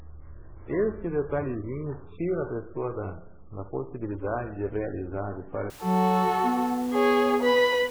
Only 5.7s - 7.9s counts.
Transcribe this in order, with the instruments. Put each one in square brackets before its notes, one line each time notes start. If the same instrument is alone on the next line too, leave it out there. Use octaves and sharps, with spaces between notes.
[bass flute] F#3 [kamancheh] F#4 A4
[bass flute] B3
[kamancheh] G#4 C#5
B4 B5